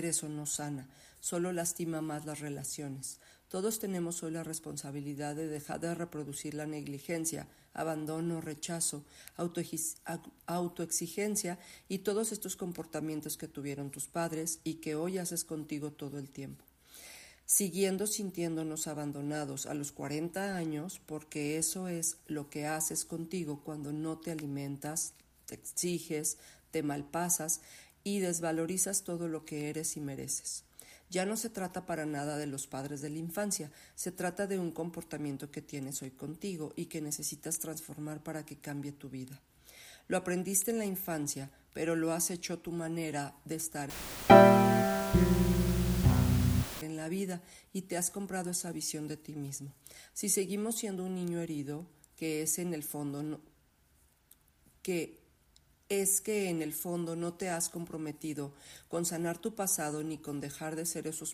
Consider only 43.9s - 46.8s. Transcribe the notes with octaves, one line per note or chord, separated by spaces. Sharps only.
A#2 G3 E5 G5
B1 F3 F#3
C2 F#2 B2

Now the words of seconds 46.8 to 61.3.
en la vida y te has comprado esa visión de ti mismo. Si seguimos siendo un niño herido, que es en el fondo que es que en el fondo no te has comprometido con sanar tu pasado ni con dejar de ser esos